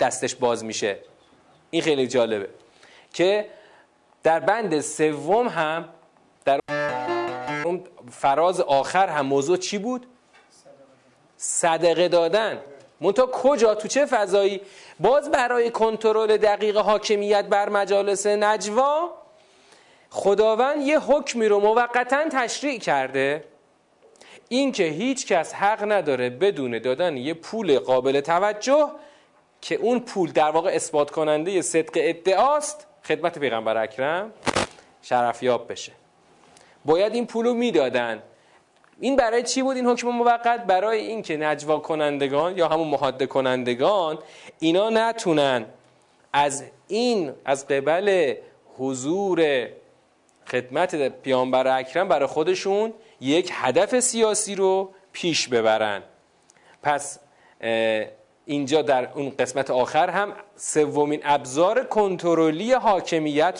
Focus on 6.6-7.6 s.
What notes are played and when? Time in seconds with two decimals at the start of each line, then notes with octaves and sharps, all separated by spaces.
6.68 D3 D5
6.89 B2
7.07 A#2 F4
7.27 B2
7.47 D3